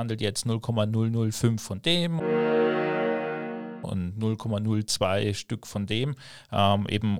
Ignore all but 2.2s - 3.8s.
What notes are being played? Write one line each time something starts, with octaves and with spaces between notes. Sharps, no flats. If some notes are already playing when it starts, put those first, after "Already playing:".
Already playing: D#3 F#3 A#3